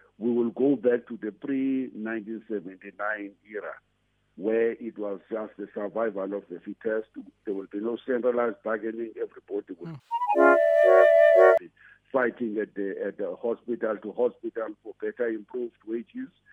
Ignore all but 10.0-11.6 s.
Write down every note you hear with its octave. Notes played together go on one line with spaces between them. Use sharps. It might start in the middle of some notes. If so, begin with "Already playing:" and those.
A#5
B5
G#5 A#5
C#4 F4 G#4 D5 E5
F#4 A#4 C#5
F#4 A#4 C#5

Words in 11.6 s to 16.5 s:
be fighting at the at the hospital to hospital for better improved wages.